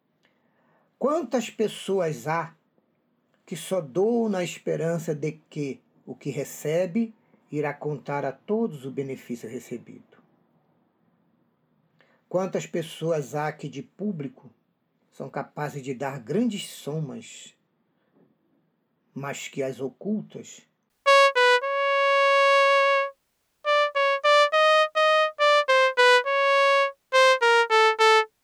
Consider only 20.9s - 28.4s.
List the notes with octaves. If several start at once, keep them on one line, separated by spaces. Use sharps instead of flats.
C#5
B4
C#5
D5
C#5
D5
D#5
D#5
D5
C5
B4
C#5
C5
A#4
A4
A4